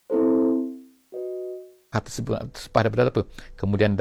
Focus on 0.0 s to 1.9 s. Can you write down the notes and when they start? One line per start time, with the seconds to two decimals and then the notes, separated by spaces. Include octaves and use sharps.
0.10 C4 E4 A4 C5
1.12 F#4 B4 D#5